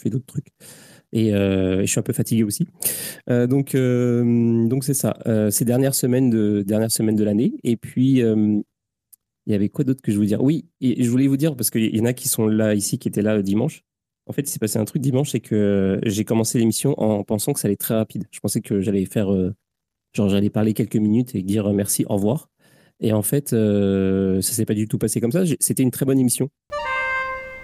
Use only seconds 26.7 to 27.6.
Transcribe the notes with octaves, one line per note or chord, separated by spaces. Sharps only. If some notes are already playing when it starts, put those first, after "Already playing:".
D5
A#5
C5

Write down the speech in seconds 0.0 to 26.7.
fais d'autres trucs. Euh, et, je suis un peu fatigué aussi. Euh, donc, euh, donc c'est ça. ces dernières semaines de dernières semaines de l'année. Et puis, il y avait quoi d'autre que je voulais dire? Oui, et je voulais vous dire parce qu'il y en a qui sont là ici, qui étaient là dimanche. En fait, il s'est passé un truc dimanche, c'est que j'ai commencé l'émission en pensant que ça allait être très rapide. Je pensais que j'allais faire, genre, j'allais parler quelques minutes et dire merci, au revoir. Et en fait, ça s'est pas du tout passé comme ça. C'était une très bonne émission.